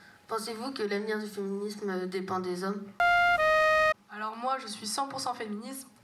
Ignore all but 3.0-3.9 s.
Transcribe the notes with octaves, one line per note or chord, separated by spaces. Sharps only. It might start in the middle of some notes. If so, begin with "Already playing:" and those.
Already playing: F5
D#5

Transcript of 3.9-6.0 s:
Alors moi, je suis 100% féministe.